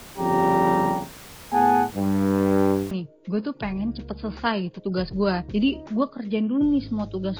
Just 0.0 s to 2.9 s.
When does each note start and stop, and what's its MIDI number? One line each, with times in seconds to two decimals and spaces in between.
0.18 1.02 31
0.18 1.02 41
0.18 1.02 49
0.18 1.02 55
0.18 1.02 67
0.18 1.02 82
1.52 1.83 45
1.52 1.83 59
1.52 1.83 68
1.52 1.83 78
1.52 1.83 80
1.52 1.83 81
1.95 2.88 43